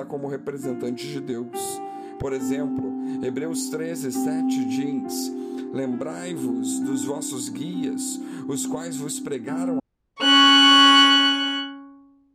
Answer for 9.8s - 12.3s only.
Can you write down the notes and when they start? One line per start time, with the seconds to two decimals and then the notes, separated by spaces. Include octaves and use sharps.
10.22 C#4 C#6 F#6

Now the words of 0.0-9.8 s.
como representante de Deus. Por exemplo, Hebreus 13, 7 diz: Lembrai-vos dos vossos guias, os quais vos pregaram